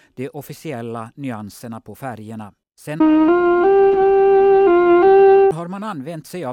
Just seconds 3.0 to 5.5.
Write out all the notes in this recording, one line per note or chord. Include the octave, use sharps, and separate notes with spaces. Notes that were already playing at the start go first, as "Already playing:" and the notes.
Already playing: D#4
F4
G4
G4
F4
G4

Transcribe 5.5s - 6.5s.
har man använt sig av